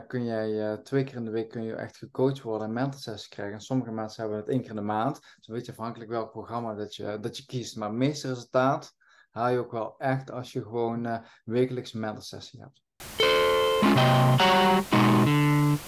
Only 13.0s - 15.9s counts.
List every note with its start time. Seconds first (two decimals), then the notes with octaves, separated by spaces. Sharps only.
13.20 A4 C5
13.82 G#3 A3 C4 C#4 F4
13.95 C3 F#3 A#3 D#5 G5
14.40 F#3 G3 G4 C#5 F#5 A#5
14.93 B2 G#3 D#4 F#4
15.26 D3